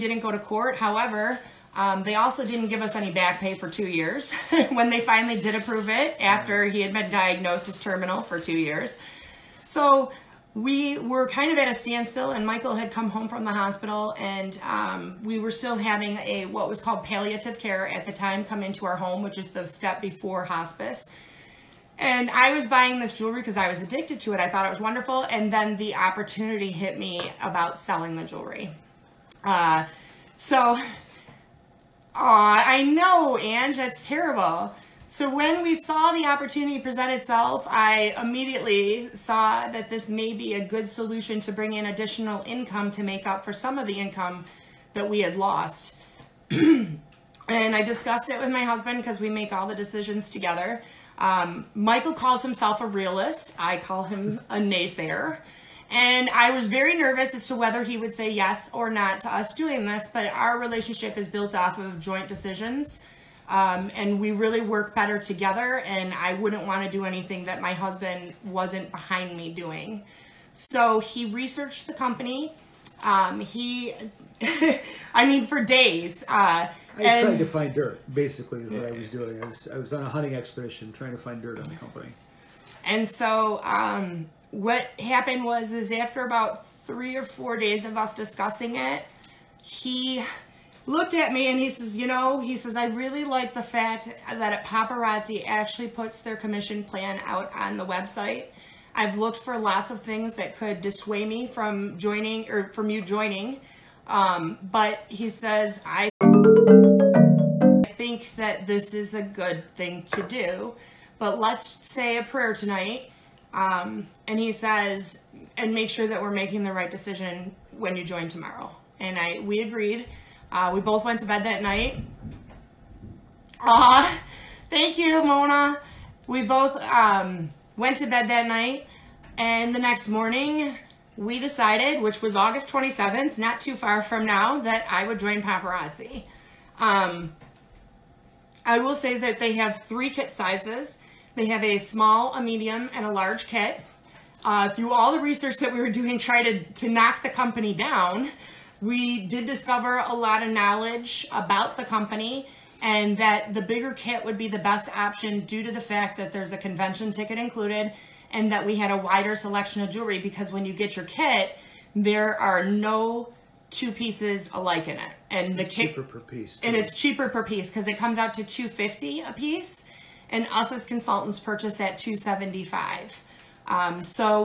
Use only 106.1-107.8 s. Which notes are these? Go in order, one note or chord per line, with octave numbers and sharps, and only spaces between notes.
D#3 G3 A#3 D4 G4
G#4
A4
A#4
G3 C4 A4
D5
C#5
D#3 F#3 A#3 D#5
D5
G3 B3 D4 C5